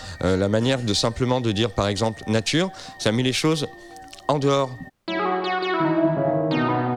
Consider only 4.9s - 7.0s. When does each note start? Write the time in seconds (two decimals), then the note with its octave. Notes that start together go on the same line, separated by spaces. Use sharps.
5.08 F#3 E4
5.19 G#4
5.25 F#4
5.44 F#4
5.62 F#4
5.74 E4
5.80 E3 D#4
5.97 E4
6.04 E3
6.17 C#3
6.27 D#3
6.51 B2 D#4
6.69 B2 B3